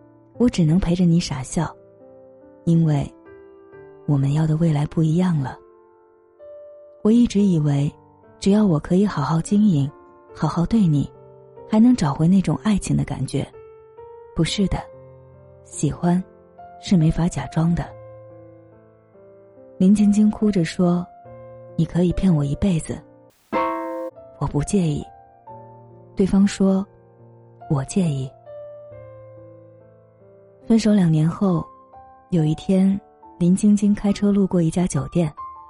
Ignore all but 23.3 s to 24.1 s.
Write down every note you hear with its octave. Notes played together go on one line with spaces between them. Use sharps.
E4 C5 A#5 C#6